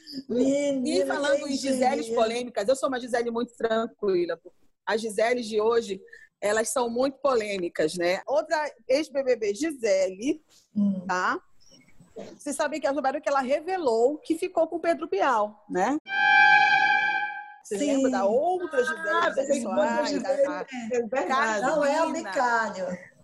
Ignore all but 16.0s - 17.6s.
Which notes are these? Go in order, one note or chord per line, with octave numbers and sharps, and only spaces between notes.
G5 G#5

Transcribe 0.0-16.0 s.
E Menina, falando em Giseles polêmicas, eu sou uma Gisele muito tranquila. As Giseles de hoje, elas são muito polêmicas, né? Outra ex-BBB, Gisele, Hum. tá? Vocês sabem que, souberam que ela revelou que ficou com Pedro Bial, né?